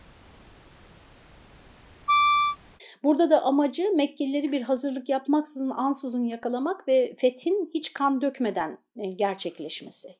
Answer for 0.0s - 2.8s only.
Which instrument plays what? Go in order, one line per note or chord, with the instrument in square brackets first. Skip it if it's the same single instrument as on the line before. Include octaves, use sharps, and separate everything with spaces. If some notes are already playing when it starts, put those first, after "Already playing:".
[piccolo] D6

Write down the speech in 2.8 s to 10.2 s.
Burada da amacı Mekkelileri bir hazırlık yapmaksızın ansızın yakalamak ve fethin hiç kan dökmeden e, gerçekleşmesi.